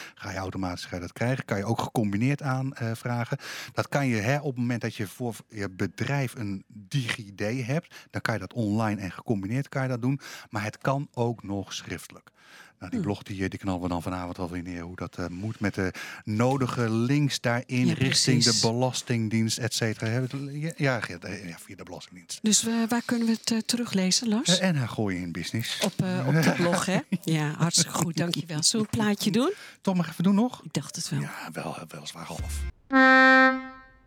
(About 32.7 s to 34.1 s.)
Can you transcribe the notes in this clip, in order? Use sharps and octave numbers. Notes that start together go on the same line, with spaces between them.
C4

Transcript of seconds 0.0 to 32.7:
Ga je automatisch dat krijgen. Kan je ook gecombineerd aanvragen. Dat kan je hè, op het moment dat je voor je bedrijf een DigiD hebt. Dan kan je dat online en gecombineerd kan je dat doen. Maar het kan ook nog schriftelijk. Nou, die blog die, die knallen we dan vanavond wel weer neer. Hoe dat eh, moet met de nodige links daarin Ja, richting de Belastingdienst, et cetera. Ja, ja, via de Belastingdienst. Dus eh, waar kunnen we het eh, teruglezen, Lars? Eh, en haar gooien in business. Op, eh, op de blog, hè? Ja, hartstikke goed, dankjewel. Zullen we een plaatje doen? Toch maar even doen nog? Ik dacht het wel. Ja, wel, weliswaar half.